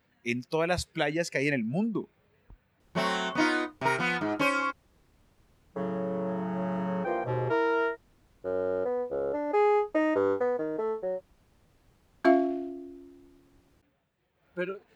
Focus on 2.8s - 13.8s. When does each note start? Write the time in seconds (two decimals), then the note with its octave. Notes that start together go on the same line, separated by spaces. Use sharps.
2.95 F#3 A3 C4
3.35 B3 D#4 F4
3.81 C3 A#4
3.98 F3 B3
4.21 G#2
4.39 C#4 C5
5.77 A2 C#3 F#3
7.05 G2 E3 F3 A#3 F4 G5
7.26 D#2 G#2 B2
7.50 E4 A#4
8.44 F#2
8.85 B3
9.10 C#2
9.33 D4
9.53 G#4
9.95 D#4
10.15 G2
10.40 B3
10.59 D#3
10.79 A3
11.03 F#3
12.25 C#4 F4 E5 F5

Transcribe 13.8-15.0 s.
Pero